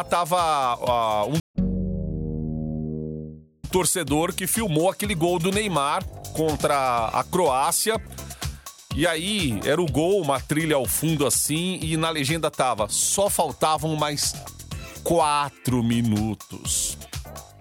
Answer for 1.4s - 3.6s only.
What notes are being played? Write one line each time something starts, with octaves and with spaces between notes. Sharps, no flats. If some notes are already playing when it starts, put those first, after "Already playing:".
F#1 D#2 F#3